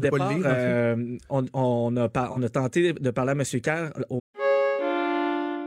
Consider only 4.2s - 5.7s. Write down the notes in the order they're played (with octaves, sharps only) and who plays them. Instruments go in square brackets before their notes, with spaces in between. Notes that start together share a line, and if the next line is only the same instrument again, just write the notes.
[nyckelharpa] G#4 C#5
D4 F4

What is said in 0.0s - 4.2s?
pas départ, lire, en fait. euh, on, on, a par- on a tenté de parler à M. Kerr au